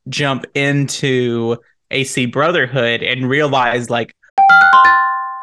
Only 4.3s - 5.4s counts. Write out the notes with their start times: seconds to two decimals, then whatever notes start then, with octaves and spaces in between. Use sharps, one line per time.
4.38 G5
4.49 F6
4.61 F#6
4.73 C6
4.85 A6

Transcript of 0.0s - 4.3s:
jump into AC Brotherhood and realize like